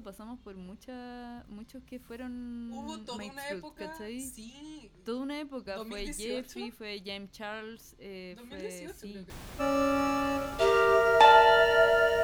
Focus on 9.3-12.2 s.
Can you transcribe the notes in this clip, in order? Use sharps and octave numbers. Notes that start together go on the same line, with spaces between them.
C#4 D5 E6
G4 A#4 E5 F6
D5 A5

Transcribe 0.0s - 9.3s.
pasamos por muchas muchos que fueron Hubo toda Mike una Fruit, época. ¿cachai? Sí. Toda una época. 2018. Fue Jeffrey, fue James Charles, eh, 2018 fue, sí, creo